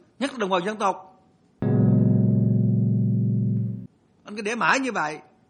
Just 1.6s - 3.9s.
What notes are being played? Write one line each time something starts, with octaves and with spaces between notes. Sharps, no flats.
A#2 C#3 F#3 G#3 B3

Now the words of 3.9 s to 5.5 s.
Anh cứ để mãi như vậy